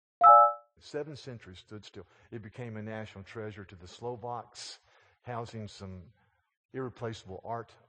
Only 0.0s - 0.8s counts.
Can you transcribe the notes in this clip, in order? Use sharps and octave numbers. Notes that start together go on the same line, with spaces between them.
D5 F5 G#5 E6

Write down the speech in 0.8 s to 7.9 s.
Seven centuries stood still. It became a national treasure to the Slovaks, housing some irreplaceable art